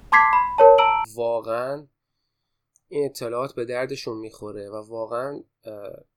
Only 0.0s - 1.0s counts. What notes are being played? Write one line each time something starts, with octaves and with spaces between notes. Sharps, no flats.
A5 C6 D6 G#6 B6 C7
B5
A#4 C#5 A5
A5 A#5 E6 D7 F#7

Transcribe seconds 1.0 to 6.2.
واقعا این اطلاعات به دردشون می‌خوره و واقعا